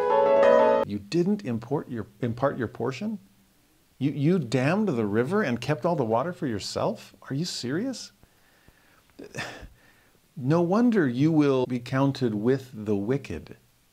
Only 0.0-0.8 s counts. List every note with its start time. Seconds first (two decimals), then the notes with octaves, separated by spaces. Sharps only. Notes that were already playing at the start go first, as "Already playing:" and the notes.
Already playing: G#4 B4
0.10 A4 C#5
0.26 C#5 E5
0.36 C#5
0.42 B4 D#5
0.59 A4 C#5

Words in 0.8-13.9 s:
You didn't import your, impart your portion? You, you dammed the river and kept all the water for yourself? Are you serious? No wonder you will be counted with the wicked.